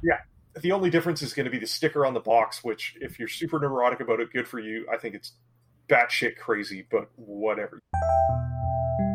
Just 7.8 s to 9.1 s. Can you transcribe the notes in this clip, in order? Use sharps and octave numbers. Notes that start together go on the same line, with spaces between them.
E2 G5
E5
G5
B2
E2
G3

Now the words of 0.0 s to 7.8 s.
Yeah. The only difference is going to be the sticker on the box. Which, if you're super neurotic about it, good for you. I think it's batshit crazy, but whatever.